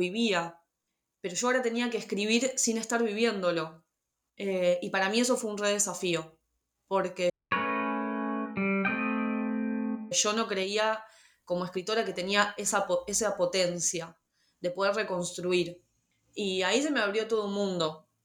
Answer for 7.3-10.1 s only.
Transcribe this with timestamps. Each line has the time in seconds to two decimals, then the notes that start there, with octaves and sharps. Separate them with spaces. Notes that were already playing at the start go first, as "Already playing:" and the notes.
7.52 A3 C#4 A#4 B4 C#5
8.57 G3
8.85 A3 C4 D#5 G5